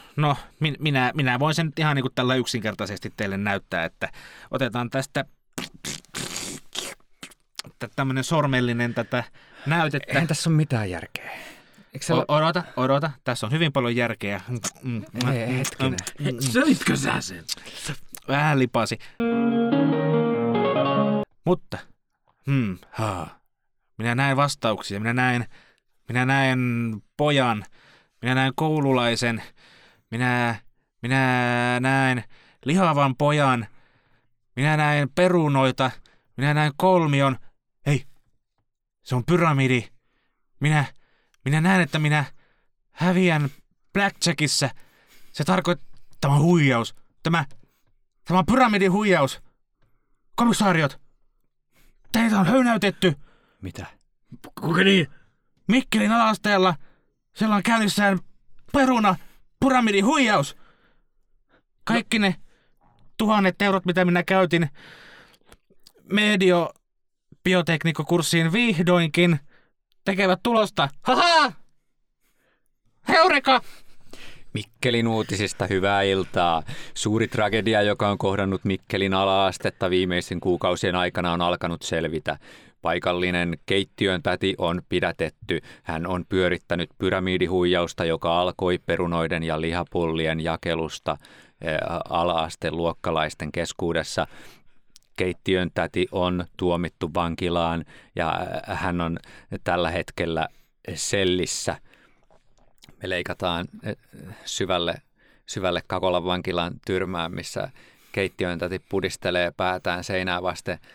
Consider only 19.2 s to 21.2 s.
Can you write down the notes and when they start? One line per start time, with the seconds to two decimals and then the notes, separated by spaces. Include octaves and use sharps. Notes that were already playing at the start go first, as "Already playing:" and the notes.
Already playing: A#3
19.32 C#3
19.52 A#3
19.72 D#3 C#4
19.92 D#3 A#4
20.13 A#3
20.34 A#2
20.54 F#3 G#4
20.65 C#5
20.76 C#3 D#5
20.85 C#5
20.96 G#3